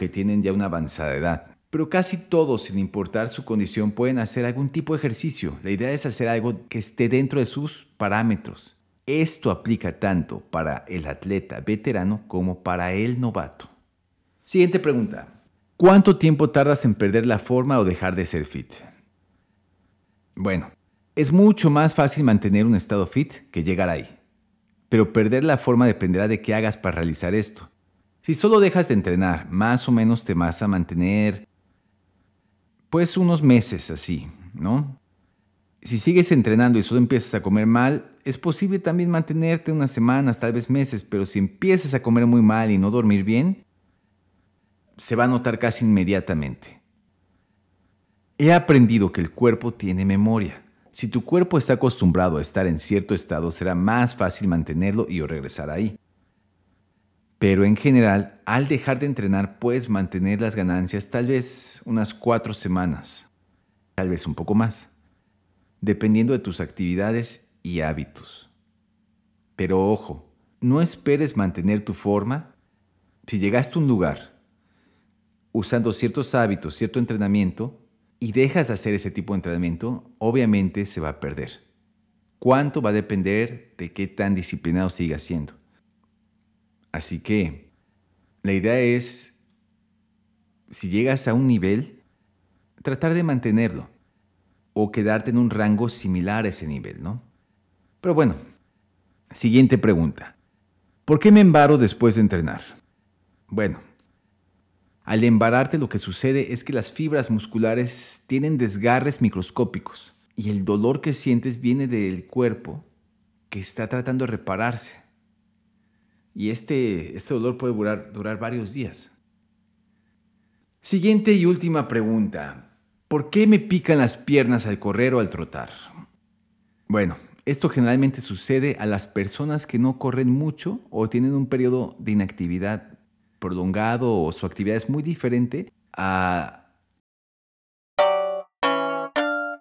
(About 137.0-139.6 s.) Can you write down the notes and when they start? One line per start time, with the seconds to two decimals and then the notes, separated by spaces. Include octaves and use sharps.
137.99 F#3 G4 D5
138.63 E3 C#4
139.16 D4 F5